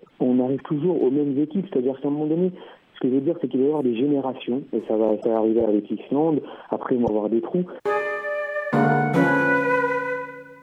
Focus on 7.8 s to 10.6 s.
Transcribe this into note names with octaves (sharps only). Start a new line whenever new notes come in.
G#4 D5
D3 G#3 A#3 F#5
F3 C#4 B4